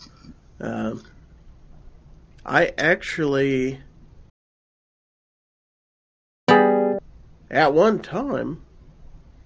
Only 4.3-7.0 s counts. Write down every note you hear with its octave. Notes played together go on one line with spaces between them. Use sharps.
G3 B3 G#4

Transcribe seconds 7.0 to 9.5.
at one time,